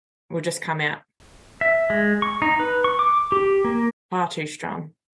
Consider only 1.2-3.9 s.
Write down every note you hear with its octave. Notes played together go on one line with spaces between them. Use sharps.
E5
G#3
C#6
D#4
B4
C#6
D6
G4
A#3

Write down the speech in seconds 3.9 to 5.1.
far too strong.